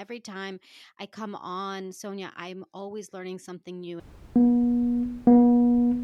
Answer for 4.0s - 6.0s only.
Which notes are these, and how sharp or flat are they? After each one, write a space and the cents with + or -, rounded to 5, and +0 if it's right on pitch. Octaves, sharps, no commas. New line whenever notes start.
B3 -40
B3 -40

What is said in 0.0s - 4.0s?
Every time I come on, Sonia, I'm always learning something new.